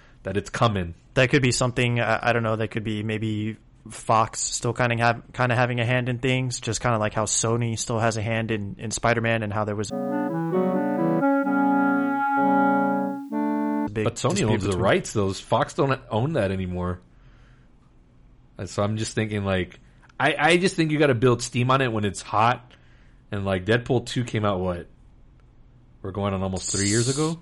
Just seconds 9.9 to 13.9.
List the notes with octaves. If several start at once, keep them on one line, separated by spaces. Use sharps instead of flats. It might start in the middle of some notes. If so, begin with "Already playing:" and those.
Already playing: C#3 G3 B3
D4
E3 E4
C#3 F#3 G3 B3 F#4
D4
E3 E4
C#4
C#3 G3 B3 C#4
C#3 G3 B3
D3 A3 D4